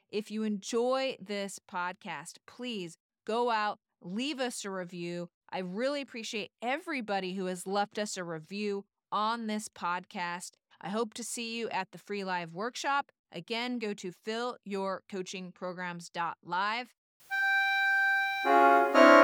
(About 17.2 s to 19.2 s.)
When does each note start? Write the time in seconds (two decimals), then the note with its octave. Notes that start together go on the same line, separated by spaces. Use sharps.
17.31 G5
18.45 C#4 F4 F#4 G#4
18.94 C4 D4 E4 C#5 D#5 F6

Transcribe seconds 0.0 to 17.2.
If you enjoy this podcast, please go out, leave us a review. I really appreciate everybody who has left us a review on this podcast. I hope to see you at the free live workshop. Again, go to fillyourcoachingprograms.live